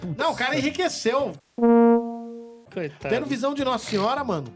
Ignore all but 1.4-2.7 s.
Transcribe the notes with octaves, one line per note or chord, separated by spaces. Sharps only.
A#3